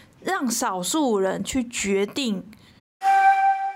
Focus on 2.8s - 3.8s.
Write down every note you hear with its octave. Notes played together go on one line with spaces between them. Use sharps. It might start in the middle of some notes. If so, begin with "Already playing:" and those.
G5